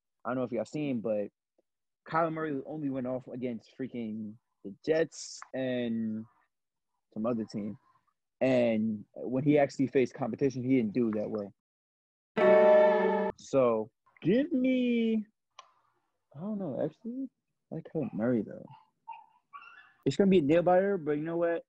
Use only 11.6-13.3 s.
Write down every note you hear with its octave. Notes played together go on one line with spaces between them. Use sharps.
G3 A3 F#4 A4 D#5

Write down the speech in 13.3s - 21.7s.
So give me, I don't know, actually, I like Kyler Murray though. It's gonna be a nail biter, but you know what?